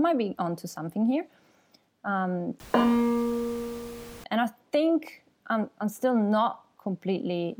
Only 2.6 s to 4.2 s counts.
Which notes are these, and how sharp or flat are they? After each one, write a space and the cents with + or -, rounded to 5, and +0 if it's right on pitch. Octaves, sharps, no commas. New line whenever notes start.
A#3 +20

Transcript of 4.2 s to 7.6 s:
and I think I'm, I'm still not completely